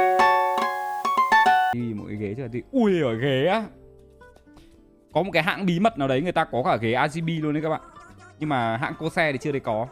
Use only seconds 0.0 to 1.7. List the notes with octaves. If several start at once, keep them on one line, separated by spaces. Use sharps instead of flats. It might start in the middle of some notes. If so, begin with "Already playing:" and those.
Already playing: F#4 C#5
A5 C#6
C#6
G#5 C6
C#6
C6
A5 C#6
F#5 A5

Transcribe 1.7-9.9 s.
một cái ghế chứ? Gì ui ở ghế á có một cái hãng bí mật nào đấy người ta có cả ghế RGB luôn đấy các bạn. Nhưng mà hãng cô xe thì chưa thấy có.